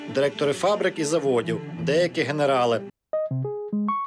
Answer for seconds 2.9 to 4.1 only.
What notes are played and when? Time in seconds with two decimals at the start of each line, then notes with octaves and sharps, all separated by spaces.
3.13 D#5
3.31 C3
3.45 G#4
3.73 G#3
3.88 C#6